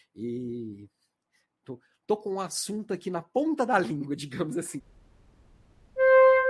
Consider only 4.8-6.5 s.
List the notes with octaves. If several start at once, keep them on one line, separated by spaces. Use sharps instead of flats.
C5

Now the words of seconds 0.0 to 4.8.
e tô, tô com um assunto aqui na ponta da língua, digamos assim.